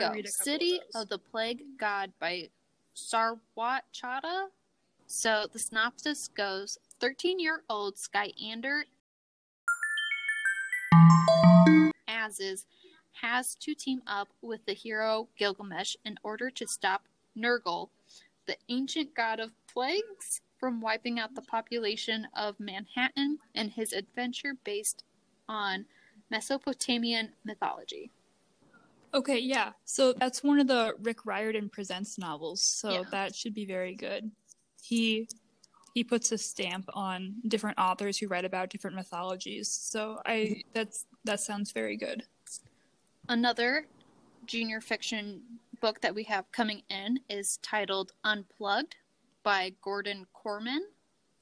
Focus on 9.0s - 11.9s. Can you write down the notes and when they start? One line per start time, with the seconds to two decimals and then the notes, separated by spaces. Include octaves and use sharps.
9.68 F6
9.83 A6
9.98 G7
10.11 C#7
10.29 A6
10.45 G6
10.72 B6
10.92 E3
11.10 C6
11.28 E5
11.43 F3
11.66 D#4